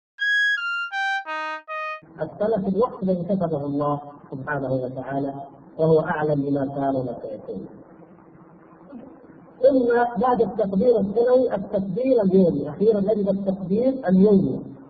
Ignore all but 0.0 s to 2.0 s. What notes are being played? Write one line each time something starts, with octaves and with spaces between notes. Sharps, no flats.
G#6
F6
G5
D#4
D#5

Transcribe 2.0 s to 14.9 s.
السنة في الوقت الذي كتبه الله سبحانه وتعالى وهو أعلم بما كان وما ثم بعد التقدير السنوي التقدير اليومي، أخيرا نجد التقدير اليومي.